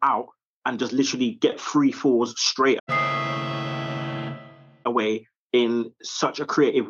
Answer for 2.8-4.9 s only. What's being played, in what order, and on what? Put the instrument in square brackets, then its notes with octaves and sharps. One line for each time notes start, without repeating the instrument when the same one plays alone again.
[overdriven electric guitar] D#2 A2 [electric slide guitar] C#3 G#5 [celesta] C5 D#6 C7 [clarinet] E5